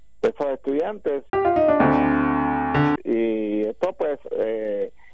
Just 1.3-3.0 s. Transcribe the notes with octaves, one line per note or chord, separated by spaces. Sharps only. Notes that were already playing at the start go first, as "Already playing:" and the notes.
G4
F4
D#4
D4
D2 D3 C4
D3